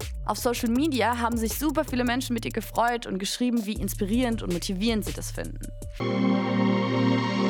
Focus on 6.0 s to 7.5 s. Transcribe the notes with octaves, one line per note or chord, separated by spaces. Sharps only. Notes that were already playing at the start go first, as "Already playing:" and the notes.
Already playing: A#2 G3 C4 C6 C#6
A#5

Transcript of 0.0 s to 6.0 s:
Auf Social Media haben sich super viele Menschen mit ihr gefreut und geschrieben, wie inspirierend und motivierend sie das finden.